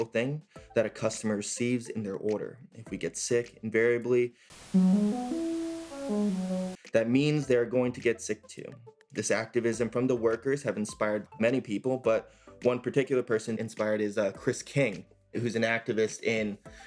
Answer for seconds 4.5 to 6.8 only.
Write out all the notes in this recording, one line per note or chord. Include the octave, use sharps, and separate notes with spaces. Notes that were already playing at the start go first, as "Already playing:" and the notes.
F#3
G#3
B3
E4
C#4
G#3
F#3
F#3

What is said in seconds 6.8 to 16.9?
that means they're going to get sick too. This activism from the workers have inspired many people, but one particular person inspired is uh, Chris King, who's an activist in